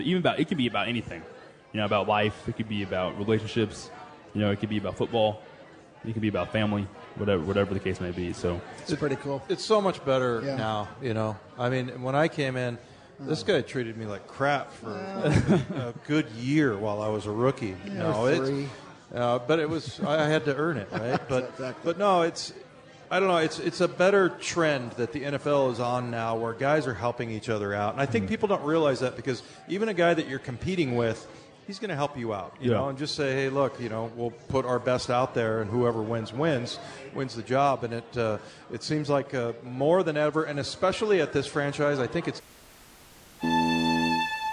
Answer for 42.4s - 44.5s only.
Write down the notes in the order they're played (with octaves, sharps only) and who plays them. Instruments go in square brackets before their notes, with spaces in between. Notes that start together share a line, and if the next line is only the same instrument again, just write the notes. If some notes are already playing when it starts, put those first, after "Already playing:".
[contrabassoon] E2 [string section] A5